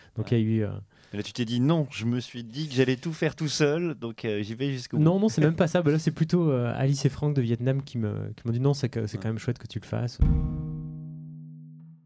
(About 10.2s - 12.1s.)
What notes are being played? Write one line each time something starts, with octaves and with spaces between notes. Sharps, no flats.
D#3 B3